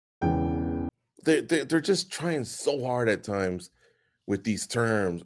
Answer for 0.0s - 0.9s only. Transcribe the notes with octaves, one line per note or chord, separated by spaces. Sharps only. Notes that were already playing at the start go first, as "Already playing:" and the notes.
E1 E2 C#3 E3 B3 G5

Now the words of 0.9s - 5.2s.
they, they, they're just trying so hard at times with these terms.